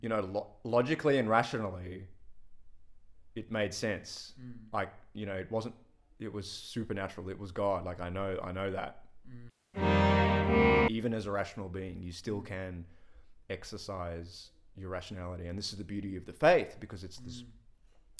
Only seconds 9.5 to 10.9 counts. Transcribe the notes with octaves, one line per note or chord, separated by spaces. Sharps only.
F2 D#3 G3 A#3 D#4
D2 C3 G3 A#3